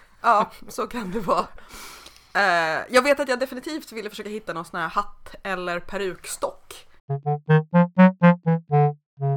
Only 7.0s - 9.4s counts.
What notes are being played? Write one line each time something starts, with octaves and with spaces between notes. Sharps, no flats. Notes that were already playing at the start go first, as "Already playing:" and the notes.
C#3
D3
D#3
F3
F#3
F3
E3
D3
C#3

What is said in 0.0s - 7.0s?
Ja, så kan det vara. Eh, jag vet att jag definitivt ville försöka hitta någon sån här hatt eller perukstock